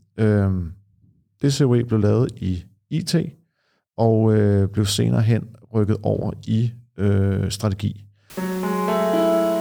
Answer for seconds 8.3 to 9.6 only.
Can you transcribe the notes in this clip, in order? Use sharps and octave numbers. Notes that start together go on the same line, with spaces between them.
F#3
G#3
A3
E4